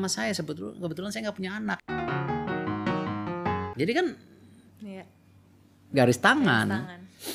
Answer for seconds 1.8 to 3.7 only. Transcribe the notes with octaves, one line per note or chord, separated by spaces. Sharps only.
D#2 F#4
F4
C#3 F3 F#4
D#2 G#4
D#3 F#3 F#4
G#2
D#3 F#3
G#2
F3
F#2 G#4